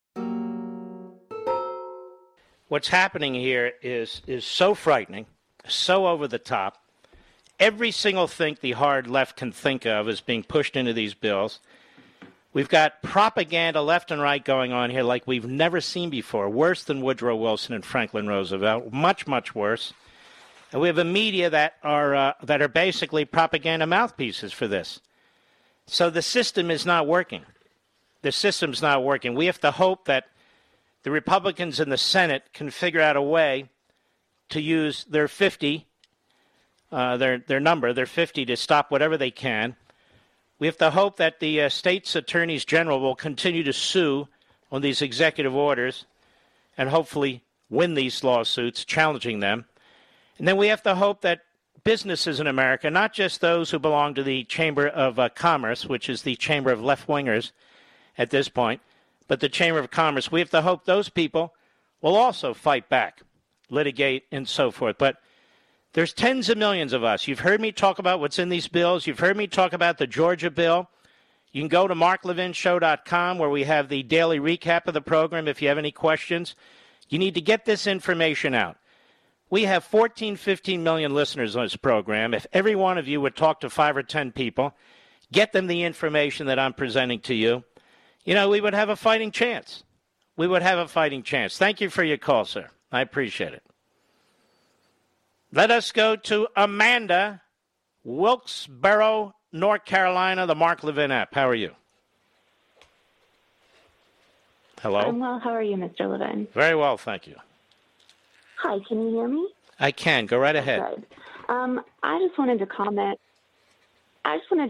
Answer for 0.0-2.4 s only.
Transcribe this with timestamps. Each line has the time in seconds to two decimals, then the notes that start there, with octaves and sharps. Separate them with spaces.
0.16 F#3 G3 A#3 A#4
1.31 A4 A#4
1.47 F#4 C5 A5 A#5 E6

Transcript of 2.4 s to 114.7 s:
what's happening here is is so frightening, so over the top. Every single thing the hard left can think of is being pushed into these bills. We've got propaganda left and right going on here like we've never seen before, worse than Woodrow Wilson and Franklin Roosevelt, much, much worse. And we have a media that are uh, that are basically propaganda mouthpieces for this. So the system is not working. The system's not working. We have to hope that the Republicans in the Senate can figure out a way to use their 50, uh, their their number, their 50, to stop whatever they can. We have to hope that the uh, state's attorneys general will continue to sue on these executive orders, and hopefully win these lawsuits challenging them. And then we have to hope that businesses in America, not just those who belong to the Chamber of uh, Commerce, which is the chamber of left wingers at this point, but the Chamber of Commerce, we have to hope those people will also fight back, litigate, and so forth. But there's tens of millions of us. You've heard me talk about what's in these bills. You've heard me talk about the Georgia bill. You can go to marklevinshow.com where we have the daily recap of the program if you have any questions. You need to get this information out. We have 14, 15 million listeners on this program. If every one of you would talk to five or 10 people, get them the information that I'm presenting to you, you know, we would have a fighting chance. We would have a fighting chance. Thank you for your call, sir. I appreciate it. Let us go to Amanda, Wilkesboro, North Carolina, the Mark Levin app. How are you? Hello? I'm well. How are you, Mr. Levin? Very well, thank you. Hi, can you hear me? I can. Go right ahead. Good. Um, I just wanted to comment. I just wanted